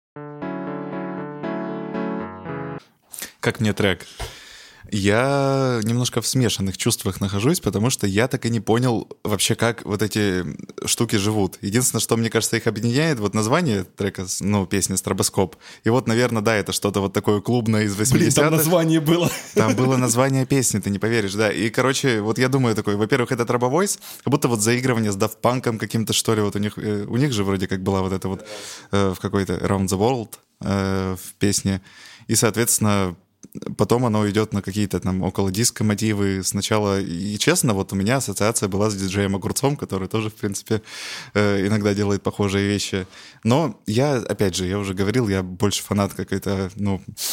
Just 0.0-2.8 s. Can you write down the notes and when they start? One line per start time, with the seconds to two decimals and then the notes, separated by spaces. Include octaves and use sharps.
0.16 D3
0.42 F#3 C#4 E4
0.67 D3
0.92 F#3 C#4 E4
1.18 D3
1.43 F#3 A3 C#4 E4
1.69 D3
1.94 F#3 A3 C#4 E4
2.20 F#2
2.45 C#3 E3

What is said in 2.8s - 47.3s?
Как мне трек? Я немножко в смешанных чувствах нахожусь, потому что я так и не понял вообще, как вот эти штуки живут. Единственное, что, мне кажется, их объединяет, вот название трека, ну, песни «Стробоскоп». И вот, наверное, да, это что-то вот такое клубное из 80-х. Блин, там название было. Там было название песни, ты не поверишь, да. И, короче, вот я думаю такой, во-первых, это Тробовойс, как будто вот заигрывание с Daft каким-то, что ли, вот у них, э, у них же вроде как была вот это вот э, в какой-то Around the World э, в песне. И, соответственно, потом оно идет на какие-то там около диско мотивы сначала. И, честно, вот у меня ассоциация была с диджеем Огурцом, который тоже, в принципе, э, иногда делает похожие вещи. Но я, опять же, я уже говорил, я больше фанат какой-то, ну,